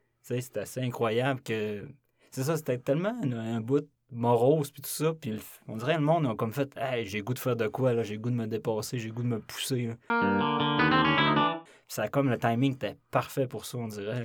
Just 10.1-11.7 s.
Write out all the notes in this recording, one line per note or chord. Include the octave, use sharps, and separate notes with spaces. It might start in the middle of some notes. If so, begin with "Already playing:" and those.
Already playing: A#3
G2
D3
D3
D#2 B3
C4
D3
C#4
D2 E4
D#4
E3 D4